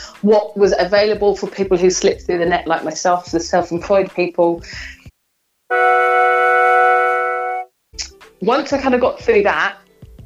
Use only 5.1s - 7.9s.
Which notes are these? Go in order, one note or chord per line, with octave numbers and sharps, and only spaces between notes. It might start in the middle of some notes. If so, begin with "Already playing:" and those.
F#4 B4 E5 F#5